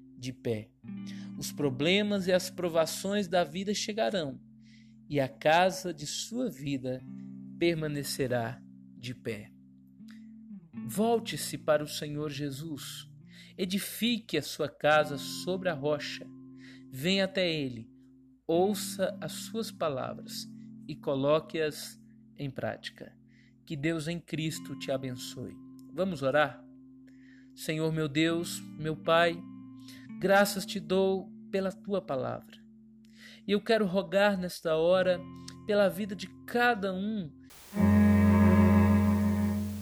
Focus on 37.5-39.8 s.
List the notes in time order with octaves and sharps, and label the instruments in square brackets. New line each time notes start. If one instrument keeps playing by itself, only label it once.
[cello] F#2 G#3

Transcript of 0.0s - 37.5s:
de pé. Os problemas e as provações da vida chegarão, e a casa de sua vida permanecerá de pé. Volte-se para o Senhor Jesus, edifique a sua casa sobre a rocha, venha até Ele, ouça as suas palavras e coloque-as em prática. Que Deus em Cristo te abençoe. Vamos orar? Senhor meu Deus, meu Pai, graças te dou pela tua palavra. E eu quero rogar nesta hora pela vida de cada um